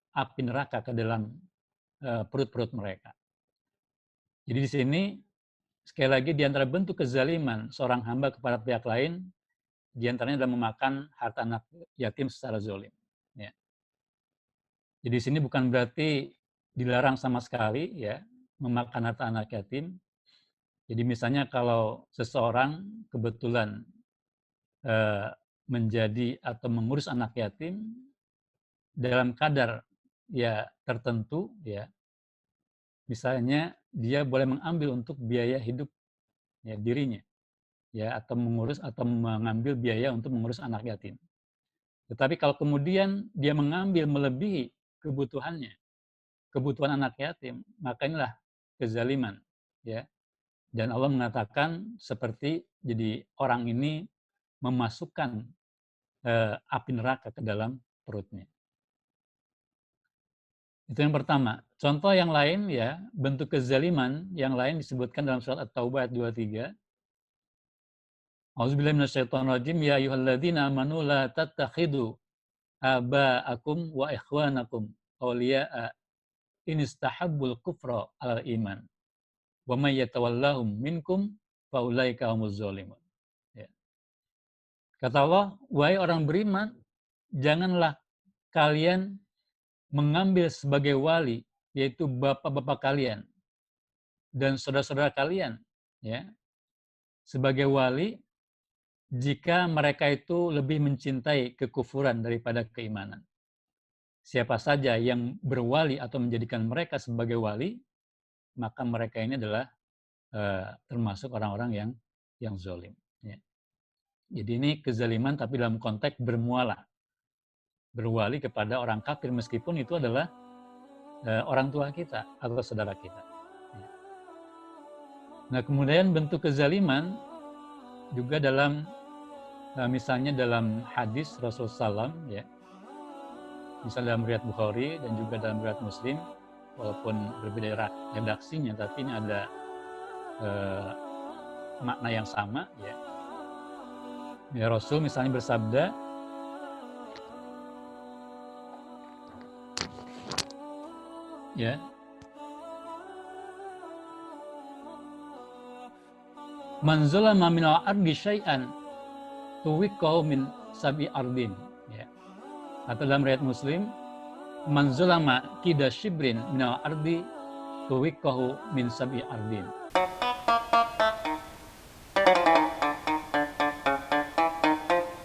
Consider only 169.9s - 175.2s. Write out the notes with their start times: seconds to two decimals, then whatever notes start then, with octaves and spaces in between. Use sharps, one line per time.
169.95 F#3
170.22 B3
170.48 A#3
170.73 A#3
171.00 A3
171.25 D#3
172.16 G3
172.26 F#3
172.35 F3
172.46 E3
172.55 D#3
172.82 D3
173.07 D#3
173.34 D3
173.60 D3
173.86 C#3
174.12 D3
174.38 E3
174.64 D#3
174.90 F3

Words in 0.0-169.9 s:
api neraka ke dalam uh, perut-perut mereka. Jadi di sini sekali lagi di antara bentuk kezaliman seorang hamba kepada pihak lain di antaranya adalah memakan harta anak yatim secara zolim. Ya. Jadi di sini bukan berarti dilarang sama sekali ya memakan harta anak yatim. Jadi misalnya kalau seseorang kebetulan eh, menjadi atau mengurus anak yatim dalam kadar ya tertentu ya misalnya dia boleh mengambil untuk biaya hidup ya dirinya ya atau mengurus atau mengambil biaya untuk mengurus anak yatim. Tetapi kalau kemudian dia mengambil melebihi kebutuhannya, kebutuhan anak yatim, maka inilah kezaliman ya. Dan Allah mengatakan seperti jadi orang ini memasukkan eh, api neraka ke dalam perutnya. Itu yang pertama. Contoh yang lain ya, bentuk kezaliman yang lain disebutkan dalam surat At-Taubah ayat 23. Auzubillahi minasyaitonirrajim ya ayyuhalladzina amanu la tattakhidu aba'akum wa ikhwanakum awliya'a in istahabbul kufra 'alal iman. Wa may yatawallahum minkum fa ulaika humuz zalimun. Ya. Kata Allah, wahai orang beriman, janganlah kalian mengambil sebagai wali, yaitu bapak-bapak kalian dan saudara-saudara kalian, ya, sebagai wali jika mereka itu lebih mencintai kekufuran daripada keimanan. Siapa saja yang berwali atau menjadikan mereka sebagai wali, maka mereka ini adalah uh, termasuk orang-orang yang yang zolim. Ya. Jadi ini kezaliman tapi dalam konteks bermuala. Berwali kepada orang kafir meskipun itu adalah uh, orang tua kita atau saudara kita. Ya. Nah kemudian bentuk kezaliman juga dalam uh, misalnya dalam hadis Rasulullah SAW ya, misalnya dalam riwayat Bukhari dan juga dalam riwayat Muslim, walaupun berbeda redaksinya, tapi ini ada uh, makna yang sama ya. Ya Rasul misalnya bersabda, ya, Man zulama min al-ardi syai'an tuwiqahu min sabi ardin. Ya. Atau dalam riwayat Muslim, Man zulama kida shibrin min al-ardi tuwiqahu min sabi ardin.